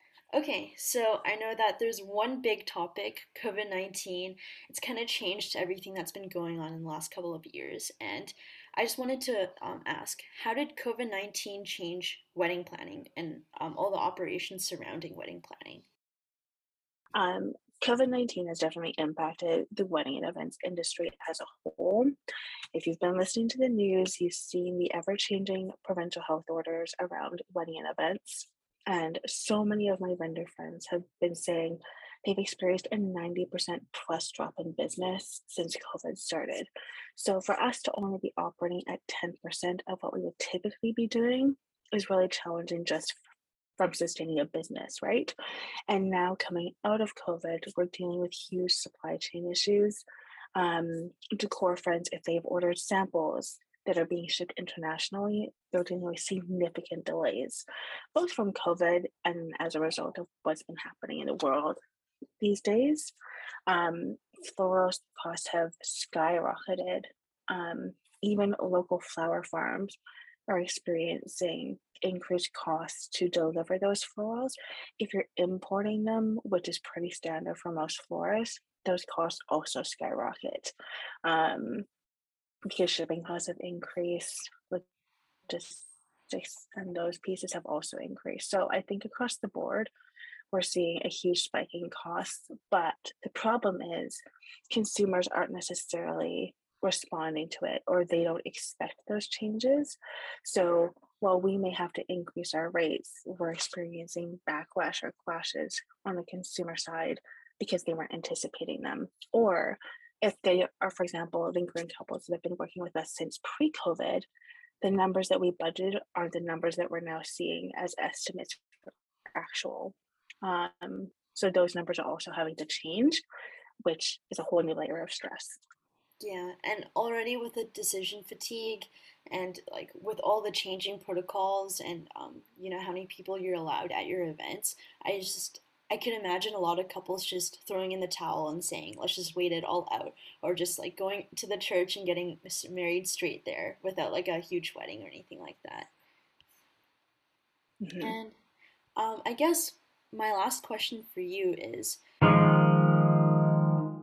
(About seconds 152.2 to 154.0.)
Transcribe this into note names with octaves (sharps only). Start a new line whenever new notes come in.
D#3 F3 G#3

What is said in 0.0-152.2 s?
Okay, so I know that there's one big topic, COVID-19. It's kind of changed everything that's been going on in the last couple of years. And I just wanted to um, ask, how did COVID-19 change wedding planning and um, all the operations surrounding wedding planning? Um, COVID 19 has definitely impacted the wedding and events industry as a whole. If you've been listening to the news, you've seen the ever changing provincial health orders around wedding and events. And so many of my vendor friends have been saying they've experienced a 90% plus drop in business since COVID started. So for us to only be operating at 10% of what we would typically be doing is really challenging just from sustaining a business, right? And now coming out of COVID, we're dealing with huge supply chain issues. Um, decor friends, if they've ordered samples that are being shipped internationally, they're dealing with significant delays, both from COVID and as a result of what's been happening in the world these days. Um, floral costs have skyrocketed. Um, even local flower farms are experiencing increased costs to deliver those florals. If you're importing them, which is pretty standard for most florists, those costs also skyrocket um, because shipping costs have increased, logistics and those pieces have also increased. So I think across the board, we're seeing a huge spike in costs. But the problem is consumers aren't necessarily responding to it or they don't expect those changes. So while we may have to increase our rates, we're experiencing backlash or clashes on the consumer side because they weren't anticipating them. Or if they are, for example, lingering couples that have been working with us since pre COVID, the numbers that we budgeted are the numbers that we're now seeing as estimates for actual. Um, so those numbers are also having to change, which is a whole new layer of stress. Yeah, and already with the decision fatigue and like with all the changing protocols and um, you know how many people you're allowed at your events, I just I can imagine a lot of couples just throwing in the towel and saying, let's just wait it all out, or just like going to the church and getting married straight there without like a huge wedding or anything like that. Mm-hmm. And um, I guess my last question for you is